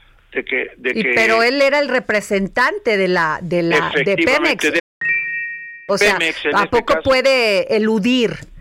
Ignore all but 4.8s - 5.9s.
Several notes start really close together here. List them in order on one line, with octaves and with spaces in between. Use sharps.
A#6 E7 D7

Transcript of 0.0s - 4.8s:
De que, de que, pero él era el representante de la de la de Pemex,